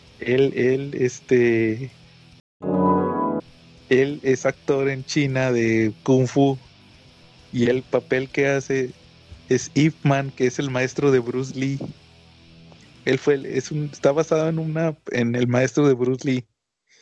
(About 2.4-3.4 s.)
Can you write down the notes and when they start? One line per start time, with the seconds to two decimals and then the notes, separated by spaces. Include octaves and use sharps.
2.62 F#2 D3 F#3 G#3
2.74 B3
2.85 B3
2.97 C#4
3.09 E3 A3 D4